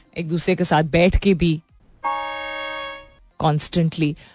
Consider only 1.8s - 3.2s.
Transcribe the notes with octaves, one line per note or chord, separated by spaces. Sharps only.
D#4 C#5 G#5 A#5 C#6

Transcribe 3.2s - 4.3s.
कॉन्स्टेंटली